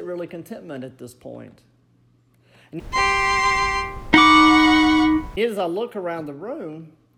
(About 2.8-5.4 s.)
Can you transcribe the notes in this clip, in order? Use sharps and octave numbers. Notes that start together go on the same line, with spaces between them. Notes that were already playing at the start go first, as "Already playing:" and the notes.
G4 C6
D#4 F#5 B5 C#6 D6